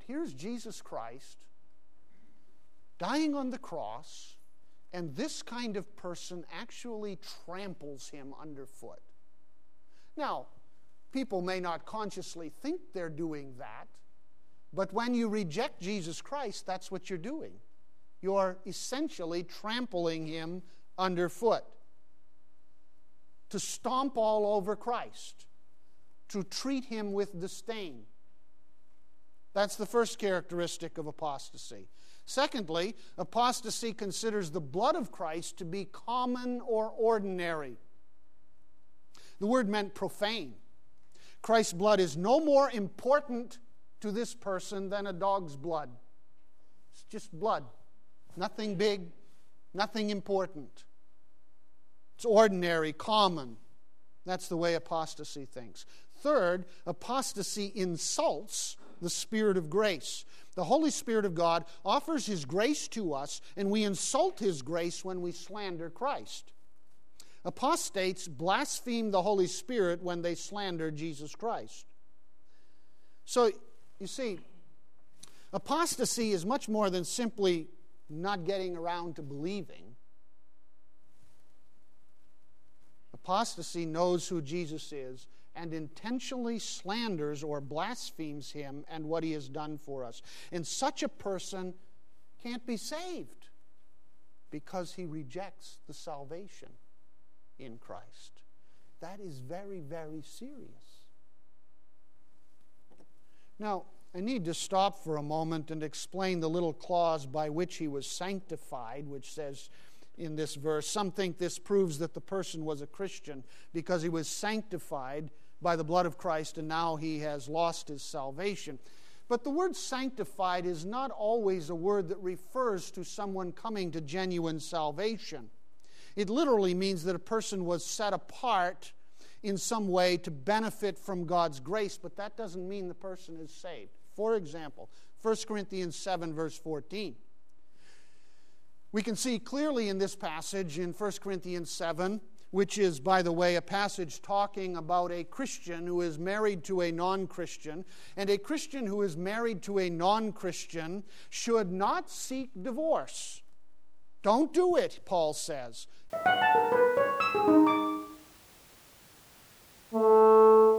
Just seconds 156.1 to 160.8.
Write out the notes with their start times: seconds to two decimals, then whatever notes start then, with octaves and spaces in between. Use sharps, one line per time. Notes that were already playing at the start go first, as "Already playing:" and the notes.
156.13 E5
156.26 F#5
156.42 A5
156.55 A#4
156.72 B4
156.97 C#5
157.20 E6
157.35 G#4
157.48 D#4
157.67 D6
159.94 A3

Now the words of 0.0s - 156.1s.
Here's Jesus Christ dying on the cross, and this kind of person actually tramples him underfoot. Now, people may not consciously think they're doing that, but when you reject Jesus Christ, that's what you're doing. You're essentially trampling him underfoot. To stomp all over Christ, to treat him with disdain. That's the first characteristic of apostasy. Secondly, apostasy considers the blood of Christ to be common or ordinary. The word meant profane. Christ's blood is no more important to this person than a dog's blood. It's just blood. Nothing big, nothing important. It's ordinary, common. That's the way apostasy thinks. Third, apostasy insults the Spirit of grace. The Holy Spirit of God offers His grace to us, and we insult His grace when we slander Christ. Apostates blaspheme the Holy Spirit when they slander Jesus Christ. So, you see, apostasy is much more than simply not getting around to believing. Apostasy knows who Jesus is and intentionally slanders or blasphemes him and what he has done for us. And such a person can't be saved because he rejects the salvation in Christ. That is very, very serious. Now, I need to stop for a moment and explain the little clause by which he was sanctified, which says in this verse. Some think this proves that the person was a Christian because he was sanctified by the blood of Christ and now he has lost his salvation. But the word sanctified is not always a word that refers to someone coming to genuine salvation. It literally means that a person was set apart in some way to benefit from God's grace, but that doesn't mean the person is saved. For example, 1 Corinthians 7, verse 14. We can see clearly in this passage in 1 Corinthians 7, which is, by the way, a passage talking about a Christian who is married to a non Christian. And a Christian who is married to a non Christian should not seek divorce. Don't do it, Paul says.